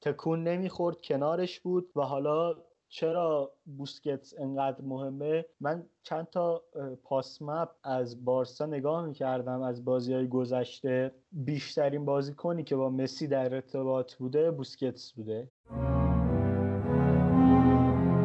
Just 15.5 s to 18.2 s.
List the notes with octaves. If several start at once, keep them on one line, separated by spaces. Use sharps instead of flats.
D2 C3 F3 A#3 C#4
G2 E3 G3 B3
E2 C#3 F3 G#3 B3
E2 B2 G#3 C4
C3 F3 G#3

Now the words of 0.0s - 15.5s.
تکون نمی‌خورد کنارش بود و حالا چرا بوسکتس انقدر مهمه؟ من چند تا پاس مپ از بارسا نگاه می‌کردم از بازی های گذشته. بیشترین بازیکنی که با مسی در ارتباط بوده بوسکتس بوده.